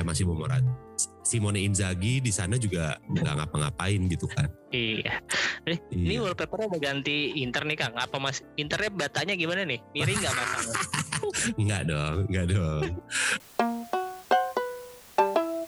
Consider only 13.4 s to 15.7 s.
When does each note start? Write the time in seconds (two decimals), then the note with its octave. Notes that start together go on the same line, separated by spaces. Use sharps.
13.59 A#3
13.93 F#4
14.31 C5 F#5
14.57 B4
15.18 G3 A5
15.36 E4 E5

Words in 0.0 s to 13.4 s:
eh masih mau Simone Inzaghi di sana juga nggak ngapa-ngapain gitu kan. Iya. Eh, iya. Ini wallpapernya mau ganti Inter nih Kang. Apa mas Internya batanya gimana nih? Miring nggak mas? Enggak dong, enggak dong.